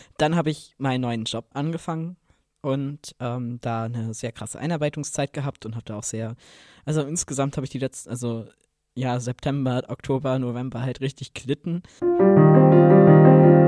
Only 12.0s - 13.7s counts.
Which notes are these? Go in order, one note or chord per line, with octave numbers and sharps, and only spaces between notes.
F4
G3
D#3
C4
F4
G3
D#3
C4
F4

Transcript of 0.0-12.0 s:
Dann habe ich meinen neuen Job angefangen und ähm, da eine sehr krasse Einarbeitungszeit gehabt und habe da auch sehr, also insgesamt habe ich die letzten, also ja, September, Oktober, November halt richtig glitten.